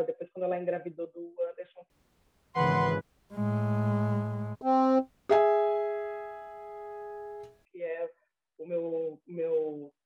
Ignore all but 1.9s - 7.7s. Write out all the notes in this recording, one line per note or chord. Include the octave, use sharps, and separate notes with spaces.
G#1 C#3 E3 B4 F#5 C6
A2 G#3
C4
G#4 E5 G#5